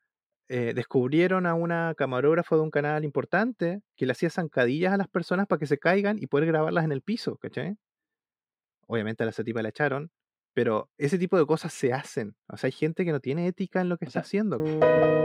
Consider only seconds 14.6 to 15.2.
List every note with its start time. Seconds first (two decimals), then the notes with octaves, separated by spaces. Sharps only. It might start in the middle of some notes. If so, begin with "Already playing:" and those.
Already playing: D#3
14.82 B4 D#5
14.96 D#3
15.02 D#5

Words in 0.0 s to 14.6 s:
eh, descubrieron a una camarógrafa de un canal importante que le hacía zancadillas a las personas para que se caigan y poder grabarlas en el piso, ¿cachai? Obviamente a la tipa la echaron, pero ese tipo de cosas se hacen. O sea, hay gente que no tiene ética en lo que O está sea, haciendo,